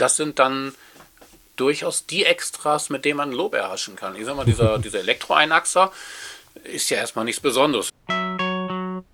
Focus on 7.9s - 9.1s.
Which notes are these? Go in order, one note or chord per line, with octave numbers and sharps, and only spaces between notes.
F#3 E5
F#3 C#5
F#3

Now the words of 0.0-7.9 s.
Das sind dann durchaus die Extras, mit denen man Lob erhaschen kann. Ich sag mal, dieser, dieser Elektro-Einachser ist ja erstmal nichts Besonderes.